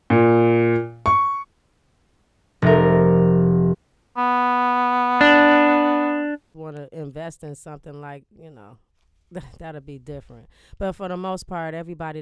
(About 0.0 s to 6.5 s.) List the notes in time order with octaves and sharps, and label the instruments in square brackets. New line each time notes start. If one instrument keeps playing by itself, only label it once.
[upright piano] A#2
C#6
[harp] F1 A#4
[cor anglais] B3
[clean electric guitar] D4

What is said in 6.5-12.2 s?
want to invest in something like you know that'll be different. But for the most part, everybody